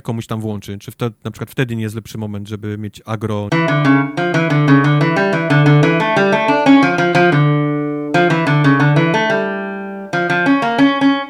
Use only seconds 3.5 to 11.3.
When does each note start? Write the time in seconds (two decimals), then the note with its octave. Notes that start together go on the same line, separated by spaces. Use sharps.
3.52 E3
3.68 D3
3.85 C#3
4.17 F3
4.34 E3
4.50 D3
4.68 C#3
4.84 D3
5.01 E3
5.16 G3
5.33 E3
5.50 D3
5.66 D3
5.83 E3
6.00 A3
6.16 G3
6.32 A3
6.48 D4
6.66 C#4
6.83 F3
6.98 F3
7.15 F3
7.32 D3
8.14 F3
8.30 E3
8.47 D3
8.64 C#3
8.80 D3
8.96 E3
9.14 A3
9.30 G3
10.13 F3
10.30 F3
10.46 C#4
10.62 A#3
10.78 C#4
11.01 C#4